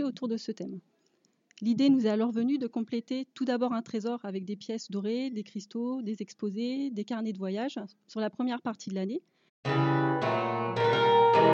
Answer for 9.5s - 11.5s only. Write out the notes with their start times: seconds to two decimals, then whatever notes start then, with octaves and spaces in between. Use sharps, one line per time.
9.65 C#3 E3 G3 B4
10.22 A#2 F#3 A3
10.76 A#2 A#4
10.80 G3 B4
10.93 A#4
11.33 C3 E3 G#3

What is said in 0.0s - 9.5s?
autour de ce thème. L'idée nous est alors venue de compléter tout d'abord un trésor avec des pièces dorées, des cristaux, des exposés, des carnets de voyage sur la première partie de l'année,